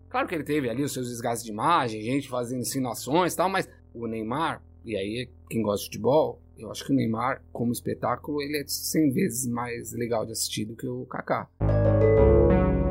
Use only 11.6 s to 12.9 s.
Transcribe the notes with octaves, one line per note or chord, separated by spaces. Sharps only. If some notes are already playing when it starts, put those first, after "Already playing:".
Already playing: G#1
D5
G#1 C#5
A4
C#2 C#5
F#3